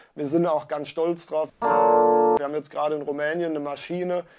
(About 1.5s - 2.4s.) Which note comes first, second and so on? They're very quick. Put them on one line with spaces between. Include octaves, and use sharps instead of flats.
A#3 D3 F4 F#3